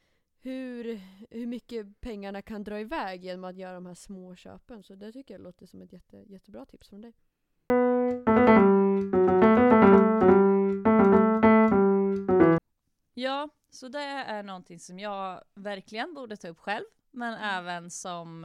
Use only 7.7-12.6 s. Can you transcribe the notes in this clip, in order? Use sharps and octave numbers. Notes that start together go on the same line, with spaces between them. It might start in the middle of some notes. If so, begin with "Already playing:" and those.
Already playing: B3
A3
B3
A3
G3
F#3
F#3
A3
B3
A3
G3
A3
F#3
G3
A3
G3
A3
A3
G3
F#3
E3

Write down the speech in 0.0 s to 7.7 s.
hur, hur mycket pengarna kan dra iväg genom att göra de här små köpen. Så det tycker jag låter som ett jätte, jättebra tips från dig.